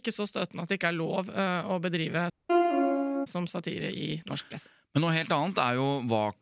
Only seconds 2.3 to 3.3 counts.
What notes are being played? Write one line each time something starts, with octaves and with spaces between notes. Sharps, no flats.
F4
C#4